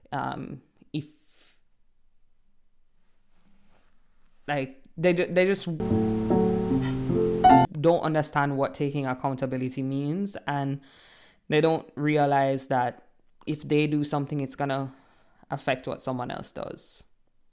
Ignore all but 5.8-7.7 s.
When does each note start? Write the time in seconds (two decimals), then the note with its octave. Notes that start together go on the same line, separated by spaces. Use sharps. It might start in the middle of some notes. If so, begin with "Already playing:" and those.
Already playing: A2 F#3 A3
5.90 A2
6.30 F#3 A3
6.70 C3
7.09 F3 A3
7.44 F#5
7.49 C3 F5 A5